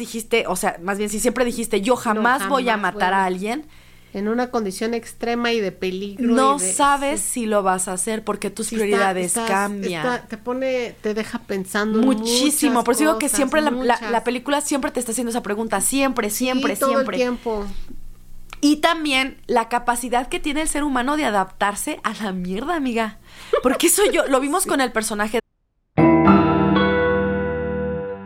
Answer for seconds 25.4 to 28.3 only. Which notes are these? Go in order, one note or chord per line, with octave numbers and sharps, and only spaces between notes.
D#2 D#3 E4
G2 E6
B4 C#6